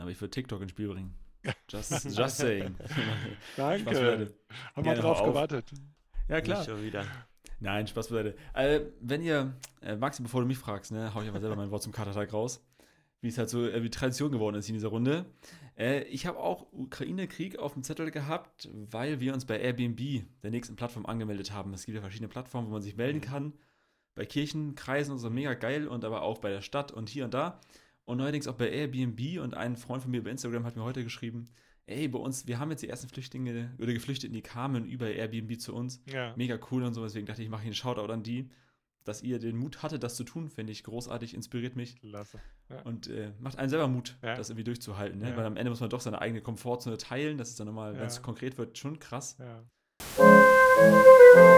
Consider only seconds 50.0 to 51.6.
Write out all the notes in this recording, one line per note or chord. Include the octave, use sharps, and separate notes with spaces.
C#3 F3 G#3 C5
A2 E3 G#3 C#5
C5
C5
B4
C3 F3 A3 C5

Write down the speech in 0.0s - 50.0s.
Aber ich würde TikTok ins Spiel bringen. Just, just saying. Beiseite. Haben wir drauf gewartet. Ja, klar. Nicht schon wieder. Nein, Spaß beiseite. Äh, wenn ihr, äh, Maxi, bevor du mich fragst, ne, hau ich einfach selber mein Wort zum Katertag raus. Wie es halt so äh, wie Tradition geworden ist in dieser Runde. Äh, ich habe auch Ukraine-Krieg auf dem Zettel gehabt, weil wir uns bei Airbnb, der nächsten Plattform, angemeldet haben. Es gibt ja verschiedene Plattformen, wo man sich melden kann. Bei Kirchenkreisen und so mega geil und aber auch bei der Stadt und hier und da. Und neuerdings auch bei Airbnb und ein Freund von mir bei Instagram hat mir heute geschrieben, ey, bei uns, wir haben jetzt die ersten Flüchtlinge oder Geflüchteten, die kamen über Airbnb zu uns. Ja. Mega cool und so, deswegen dachte ich, ich mache hier einen Shoutout an die. Dass ihr den Mut hattet, das zu tun, finde ich großartig, inspiriert mich Klasse. Ja. und äh, macht einen selber Mut, Ja. das irgendwie durchzuhalten. Ne? Ja. Weil am Ende muss man doch seine eigene Komfortzone teilen. Das ist dann nochmal, Ja. wenn es konkret wird, schon krass, Ja.